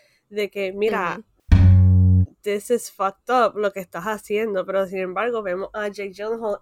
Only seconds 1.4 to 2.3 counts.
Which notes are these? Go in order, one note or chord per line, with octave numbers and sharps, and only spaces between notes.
F#2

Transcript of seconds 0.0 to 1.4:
de que, mira,